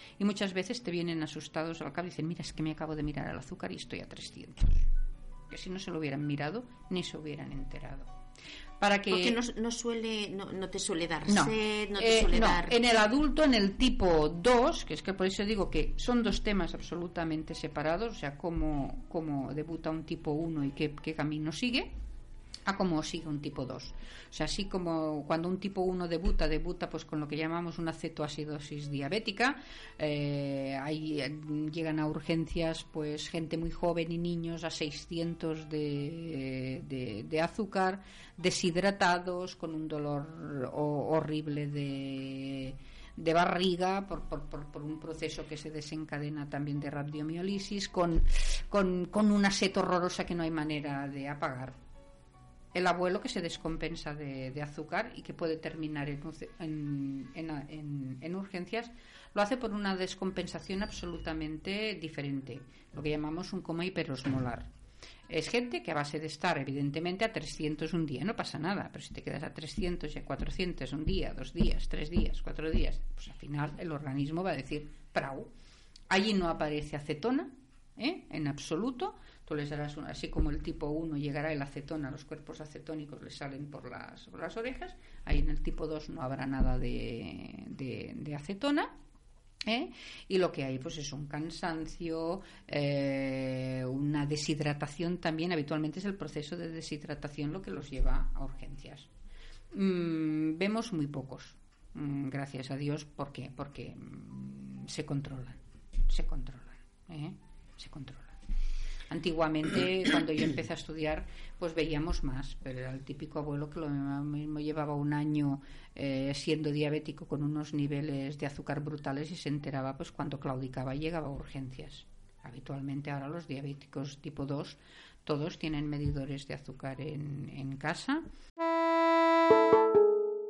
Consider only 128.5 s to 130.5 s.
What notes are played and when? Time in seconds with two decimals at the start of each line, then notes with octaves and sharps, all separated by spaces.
128.60 E4
129.50 A4
129.73 A4
129.95 G#4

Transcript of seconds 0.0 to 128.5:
y muchas veces te vienen asustados al cabo y dicen, mira, es que me acabo de mirar el azúcar y estoy a 300. Que si no se lo hubieran mirado, ni se hubieran enterado. Para que... Porque no, suele, no, te suele dar sed, no te eh, suele dar... En el adulto, en el tipo 2, que es que por eso digo que son dos temas absolutamente separados, o sea, cómo, cómo debuta un tipo 1 y qué, qué camino sigue a como sigue un tipo 2. O sea, así como cuando un tipo 1 debuta, debuta pues con lo que llamamos una cetoacidosis diabética, eh, ahí eh, llegan a urgencias pues gente muy joven y niños a 600 de, de, azúcar, deshidratados, con un dolor horrible de de barriga por, por, por, un proceso que se desencadena también de radiomiolisis con, con, con una sed horrorosa que no hay manera de apagar el abuelo que se descompensa de, azúcar y que puede terminar en, en, urgencias, lo hace por una descompensación absolutamente diferente, lo que llamamos un coma hiperosmolar. Es gente que a base de estar, evidentemente, a 300 un día no pasa nada, pero si te quedas a 300 y a 400 un día, dos días, tres días, cuatro días, pues al final el organismo va a decir, prau. Allí no aparece acetona, ¿eh? en absoluto, tú les darás así como el tipo 1 llegará el acetona, los cuerpos acetónicos le salen por las, las orejas, ahí en el tipo 2 no habrá nada de, de, acetona. ¿eh? Y lo que hay pues es un cansancio, eh, una deshidratación también, habitualmente es el proceso de deshidratación lo que los lleva a urgencias. Mm, vemos muy pocos, mm, gracias a Dios, ¿por qué? Porque mm, se controlan, se controlan, ¿eh? se controlan. Antiguamente, cuando yo empecé a estudiar, pues veíamos más, pero era el típico abuelo que lo mismo llevaba un año eh, siendo diabético con unos niveles de azúcar brutales y se enteraba pues cuando claudicaba y llegaba a urgencias. Habitualmente ahora los diabéticos tipo 2 todos tienen medidores de azúcar en, en casa